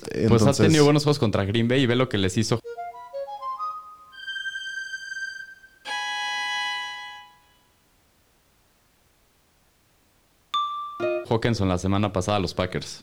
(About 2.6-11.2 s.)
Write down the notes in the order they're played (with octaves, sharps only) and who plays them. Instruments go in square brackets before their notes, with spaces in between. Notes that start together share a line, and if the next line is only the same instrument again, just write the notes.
[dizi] A#4
F5
B5
C#5
G#5
C6
D#6
[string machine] G6
[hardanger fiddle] G#5 B5
[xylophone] D6
[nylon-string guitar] F4 D#5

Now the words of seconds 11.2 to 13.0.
Hawkinson la semana pasada a los Packers.